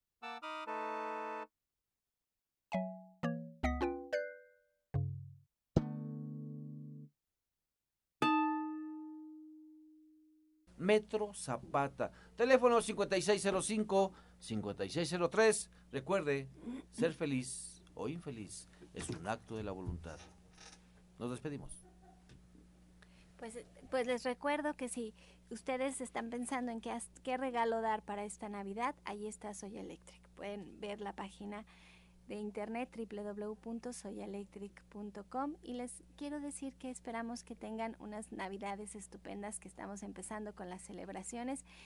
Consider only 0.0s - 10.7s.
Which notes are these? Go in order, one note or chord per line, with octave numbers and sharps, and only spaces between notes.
A#3 F#5 A5 D6 E6
D#4 B5 D6 D#6 F6
A3 D#4 A4 B4 A5
F#3 E5 G#5
E3 A#3 C#5
C#2 B3 D#5 F#5 D#6 B6
C#4 F4 B4 G5
B4 D5 F#6 G6 C7
G2 C#3
D3 A3 B3
D#4 A5